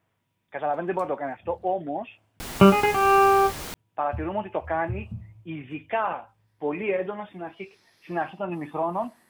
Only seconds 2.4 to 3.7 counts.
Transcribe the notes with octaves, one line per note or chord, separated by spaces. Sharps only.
G3
G#4
G#4
G4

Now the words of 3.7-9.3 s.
παρατηρούμε ότι το κάνει ειδικά πολύ έντονα στην αρχή, στην αρχή των ημιχρόνων